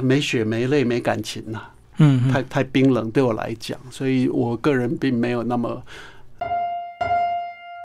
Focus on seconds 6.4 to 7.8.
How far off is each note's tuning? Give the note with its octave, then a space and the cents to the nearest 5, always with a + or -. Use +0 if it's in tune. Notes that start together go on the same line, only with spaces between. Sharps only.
F5 -5
F5 -5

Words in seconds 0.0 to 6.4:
没血没泪没感情呐，嗯，太太冰冷对我来讲，所以我个人并没有那么